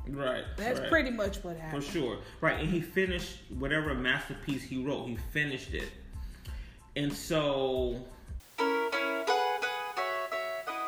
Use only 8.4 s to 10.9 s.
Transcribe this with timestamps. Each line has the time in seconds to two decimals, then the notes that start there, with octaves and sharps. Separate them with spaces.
8.58 C#4 E4 A#4
8.92 C#4 E4 A#4
9.27 G#4 B4 F#5
9.62 G#4 B4 F#5
9.97 F#4 C#5 E5
10.32 F#4 C#5 E5
10.67 E4 B4 D#5 F#5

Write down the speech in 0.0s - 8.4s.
right. That's right. pretty much what happened. For sure. Right. And he finished whatever masterpiece he wrote, he finished it. And so,